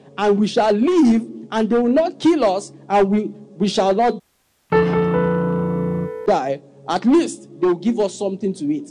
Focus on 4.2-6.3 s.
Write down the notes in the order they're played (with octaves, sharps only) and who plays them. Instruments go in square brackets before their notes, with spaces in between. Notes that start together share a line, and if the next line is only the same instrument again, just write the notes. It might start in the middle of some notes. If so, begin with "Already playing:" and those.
[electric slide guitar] F3 [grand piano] A4
[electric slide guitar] F2 D3
[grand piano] A4
B4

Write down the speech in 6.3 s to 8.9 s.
die. At least they will give us something to eat.